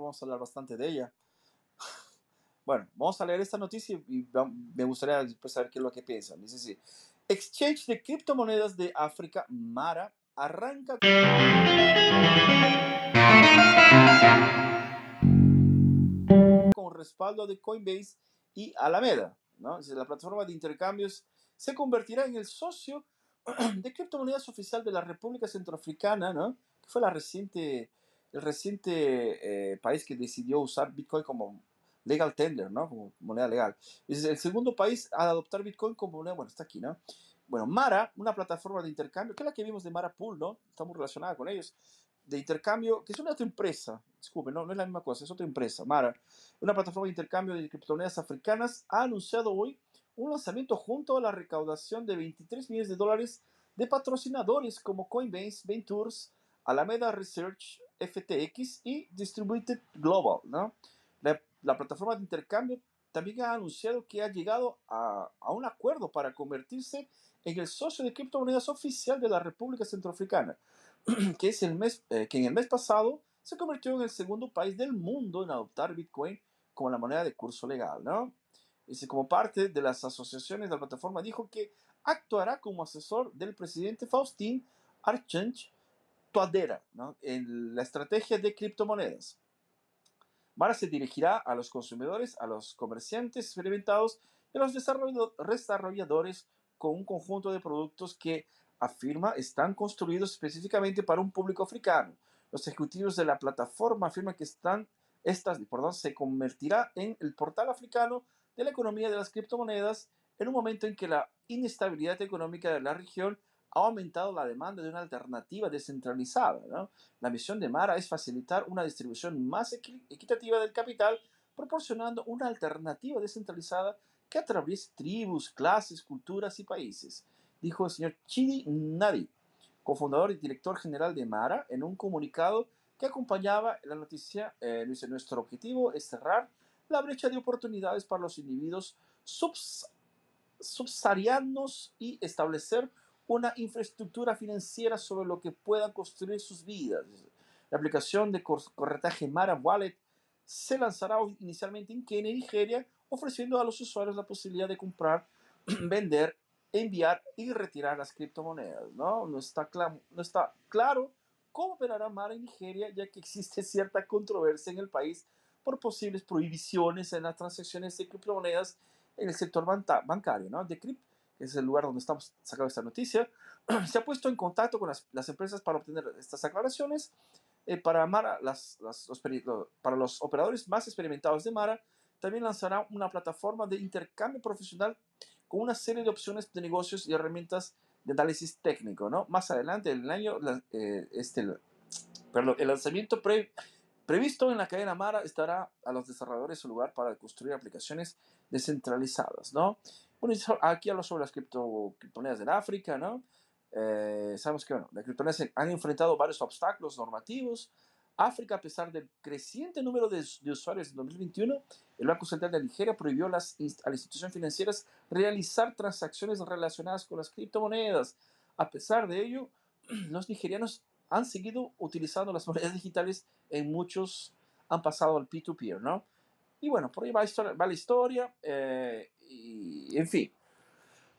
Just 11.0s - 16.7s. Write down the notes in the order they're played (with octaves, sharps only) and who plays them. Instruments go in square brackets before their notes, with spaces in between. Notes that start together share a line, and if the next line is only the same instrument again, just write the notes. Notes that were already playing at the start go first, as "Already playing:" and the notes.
[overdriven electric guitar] G3
C#2
C3
F2
F4
E5
G#4
G2
E3
E3
C#4
G5
[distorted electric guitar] A#2
A3
D#4
F5
E4
C3
F5
A#2
[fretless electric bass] F#1
G3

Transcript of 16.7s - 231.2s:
con respaldo de Coinbase y Alameda. ¿no? La plataforma de intercambios se convertirá en el socio de criptomonedas oficial de la República Centroafricana, ¿no? que fue la reciente, el reciente eh, país que decidió usar Bitcoin como legal tender, ¿no? como moneda legal. Es el segundo país a adoptar Bitcoin como moneda, bueno, está aquí, ¿no? Bueno, Mara, una plataforma de intercambio, que es la que vimos de Mara Pool, ¿no? Estamos relacionados con ellos, de intercambio, que es una otra empresa, disculpe, no, no es la misma cosa, es otra empresa, Mara, una plataforma de intercambio de criptomonedas africanas, ha anunciado hoy un lanzamiento junto a la recaudación de 23 millones de dólares de patrocinadores como Coinbase, Ventures, Alameda Research, FTX y Distributed Global. ¿no? La, la plataforma de intercambio también ha anunciado que ha llegado a, un acuerdo para convertirse en el socio de criptomonedas oficial de la República Centroafricana, que, es el mes, eh, que en el mes pasado se convirtió en el segundo país del mundo en adoptar Bitcoin como la moneda de curso legal. ¿no? Dice, como parte de las asociaciones de la plataforma, dijo que actuará como asesor del presidente Faustín Archange Toadera ¿no? en la estrategia de criptomonedas. Mara se dirigirá a los consumidores, a los comerciantes experimentados y a los desarrolladores con un conjunto de productos que afirma están construidos específicamente para un público africano. Los ejecutivos de la plataforma afirman que están, estas, perdón, se convertirá en el portal africano de la economía de las criptomonedas en un momento en que la inestabilidad económica de la región ha aumentado la demanda de una alternativa descentralizada. La misión de Mara es facilitar una distribución más equitativa del capital, proporcionando una alternativa descentralizada que atraviese tribus, clases, culturas y países, dijo el señor Chidi Nadi, cofundador y director general de Mara, en un comunicado que acompañaba la noticia. Eh, dice, nuestro objetivo es cerrar la brecha de oportunidades para los individuos subs subsaharianos y establecer una infraestructura financiera sobre lo que puedan construir sus vidas. La aplicación de corretaje Mara Wallet se lanzará inicialmente en Kenia, Nigeria, ofreciendo a los usuarios la posibilidad de comprar, vender, enviar y retirar las criptomonedas. No, no, está, no está claro cómo operará Mara en Nigeria, ya que existe cierta controversia en el país por posibles prohibiciones en las transacciones de criptomonedas en el sector bancario. ¿no? Decrypt es el lugar donde estamos sacando esta noticia, se ha puesto en contacto con las, empresas para obtener estas aclaraciones. Eh, para, Mara, las, los, para los operadores más experimentados de Mara, también lanzará una plataforma de intercambio profesional con una serie de opciones de negocios y herramientas de análisis técnico. ¿no? Más adelante, el año, eh, este, perdón, el lanzamiento pre, previsto en la cadena Mara estará a los desarrolladores su lugar para construir aplicaciones descentralizadas. ¿no? Bueno, aquí hablo sobre las cripto, criptomonedas en África, ¿no? Eh, sabemos que bueno, las criptomonedas han enfrentado varios obstáculos normativos. África, a pesar del creciente número de, usuarios en 2021, el Banco Central de Nigeria prohibió las, a las instituciones financieras realizar transacciones relacionadas con las criptomonedas. A pesar de ello, los nigerianos han seguido utilizando las monedas digitales en muchos, han pasado al P2P, ¿no? Y bueno, por ahí va, va la historia. Eh, y, en fin.